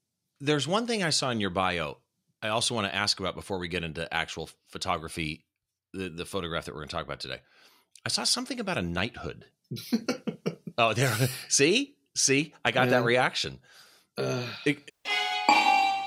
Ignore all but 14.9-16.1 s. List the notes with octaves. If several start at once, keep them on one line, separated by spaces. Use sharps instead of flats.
G#4 F#5
G4 G5 G#5